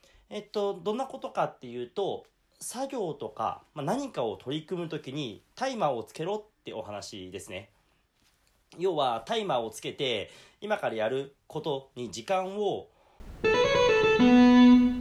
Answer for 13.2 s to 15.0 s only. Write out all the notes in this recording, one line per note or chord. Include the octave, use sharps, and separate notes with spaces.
A4
B4
C#5
B4
A4
A4
B3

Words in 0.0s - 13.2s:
えっと、どんなことかっていうと、作業とか、まあ、何かを取り組むときにタイマーをつけろってお話ですね。要はタイマーをつけて、今からやることに時間を